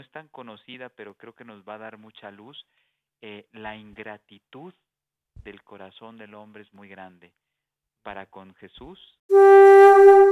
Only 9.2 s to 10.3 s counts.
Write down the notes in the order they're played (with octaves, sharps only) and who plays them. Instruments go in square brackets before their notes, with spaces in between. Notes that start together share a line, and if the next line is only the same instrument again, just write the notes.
[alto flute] G4